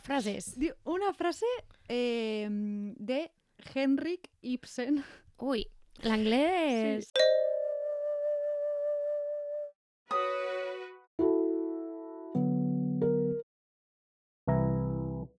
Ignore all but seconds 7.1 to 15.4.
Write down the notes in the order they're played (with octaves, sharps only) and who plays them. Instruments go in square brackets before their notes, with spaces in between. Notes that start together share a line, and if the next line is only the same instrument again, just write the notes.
[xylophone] C5 D#5 [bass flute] D5
[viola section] F#4 B4 [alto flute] C#5 [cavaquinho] D#6
[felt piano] E4 F#4 A4
[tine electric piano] D3 F#3 B3
[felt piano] A#4
[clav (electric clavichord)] C2 E3 E4 A#5